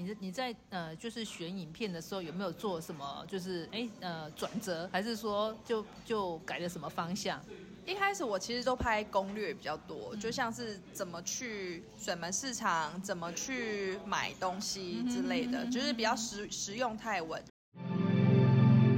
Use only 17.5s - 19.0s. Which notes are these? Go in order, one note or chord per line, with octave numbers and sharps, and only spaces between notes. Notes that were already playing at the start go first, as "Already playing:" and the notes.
A2 C3 F3 G3 A5 D6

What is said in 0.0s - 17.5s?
你你在呃，就是选影片的时候有没有做什么？就是哎呃转折，还是说就就改了什么方向？一开始我其实都拍攻略比较多，就像是怎么去水门市场，怎么去买东西之类的，就是比较实实用泰文。